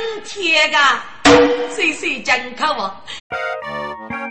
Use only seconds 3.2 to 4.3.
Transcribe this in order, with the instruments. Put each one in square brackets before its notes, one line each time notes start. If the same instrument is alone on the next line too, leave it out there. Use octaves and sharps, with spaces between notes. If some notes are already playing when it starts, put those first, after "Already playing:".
[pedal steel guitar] A#4 C5 D#5 [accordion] F5 F#5
[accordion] D2 D5 [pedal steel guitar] A#5 C#6
[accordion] A2
[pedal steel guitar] A#3 G5 [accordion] C#4 C#5